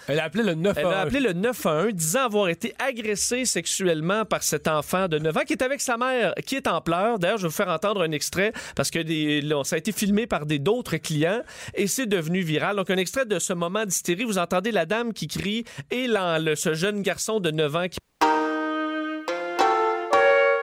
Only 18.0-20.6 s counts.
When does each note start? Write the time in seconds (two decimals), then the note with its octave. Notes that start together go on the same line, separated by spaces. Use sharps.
18.21 A#3 D#4 G4 A#4
19.28 F3 F4
19.59 F#4 G4 A4
20.13 G4 A#4 C#5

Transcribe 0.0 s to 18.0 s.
Elle a appelé le 9 Elle a appelé le 911 disant avoir été agressée sexuellement par cet enfant de 9 ans qui est avec sa mère, qui est en pleurs. D'ailleurs, je vais vous faire entendre un extrait parce que des, là, ça a été filmé par des d'autres clients et c'est devenu viral. Donc, un extrait de ce moment d'hystérie. Vous entendez la dame qui crie et le- ce jeune garçon de 9 ans qui